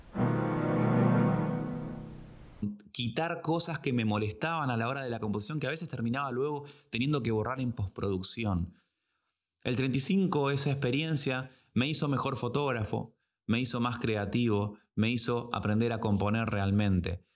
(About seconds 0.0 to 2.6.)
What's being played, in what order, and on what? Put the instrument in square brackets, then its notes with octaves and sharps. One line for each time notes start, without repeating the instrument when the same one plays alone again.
[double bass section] B2 D#3 F3 G3 A3 B3